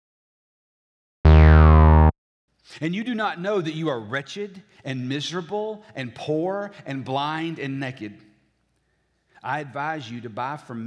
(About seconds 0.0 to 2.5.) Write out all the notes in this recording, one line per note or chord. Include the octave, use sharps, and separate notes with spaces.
D#2